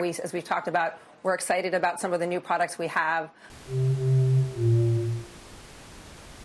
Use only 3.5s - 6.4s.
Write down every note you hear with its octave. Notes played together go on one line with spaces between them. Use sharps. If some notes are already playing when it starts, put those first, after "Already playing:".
C3
C3
A#2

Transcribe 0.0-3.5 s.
we, as we've talked about, we're excited about some of the new products we have,